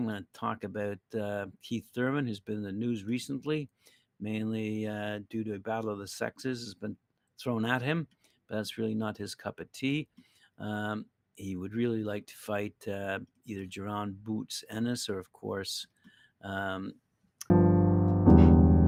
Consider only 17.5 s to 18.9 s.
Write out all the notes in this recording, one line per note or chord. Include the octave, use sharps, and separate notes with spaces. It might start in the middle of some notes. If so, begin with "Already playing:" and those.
Already playing: G1 G2 F3
E1 E2 D3 G3